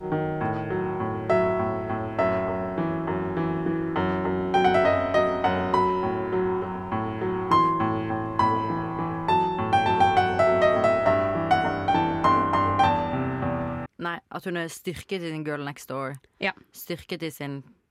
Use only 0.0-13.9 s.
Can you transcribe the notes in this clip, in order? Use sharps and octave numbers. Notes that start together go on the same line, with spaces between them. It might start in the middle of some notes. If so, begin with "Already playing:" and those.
Already playing: D#3 F#3
D#3
A2
F#3
A2
F#3 E5
A2
A2
F#2 E5
F#2
E3
F#2
E3
E3
F#2
F#2
F#3 G5
F#5
E5
F#2 D#5
F#3 D#5
F#2 F#5
F#3 B5
A2
F#3
F#3
A2
F#3
E3 C6
A2
A2
A2 B5
E3
E3
F#3 A5
A2
G5
F#3 A5
G5
F#3 F#5
E5
F#3
D#5
A2
E5
G2 E5
E3
F#5
G2
G5
E3 A5
G2 C6
G2 C6
G5
E2 A5
C3
E2